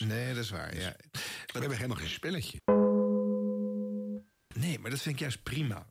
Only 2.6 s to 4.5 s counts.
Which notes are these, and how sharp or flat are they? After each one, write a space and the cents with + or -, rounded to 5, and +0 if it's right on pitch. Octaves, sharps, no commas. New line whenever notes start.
G#3 +0 B4 +45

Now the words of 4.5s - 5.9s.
Nee, maar dat vind ik juist prima.